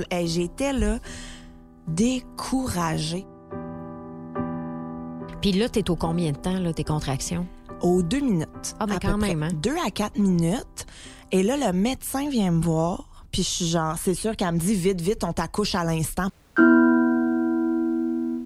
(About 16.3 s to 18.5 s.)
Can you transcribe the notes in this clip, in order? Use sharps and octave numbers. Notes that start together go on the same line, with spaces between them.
B3 E4 F6 G6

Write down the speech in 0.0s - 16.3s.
Et j'étais là, découragée. Puis là, t'es au combien de temps, là, tes contractions? aux deux minutes. Ah, ben quand même, hein. Deux à quatre minutes. Et là, le médecin vient me voir. Puis je suis genre, c'est sûr qu'elle me dit vite, vite, on t'accouche à l'instant,